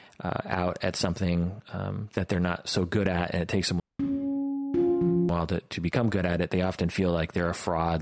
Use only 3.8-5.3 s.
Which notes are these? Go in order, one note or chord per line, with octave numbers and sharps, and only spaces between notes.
C#4
F4
F3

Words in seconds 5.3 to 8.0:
a while to, to become good at it, they often feel like they're a fraud.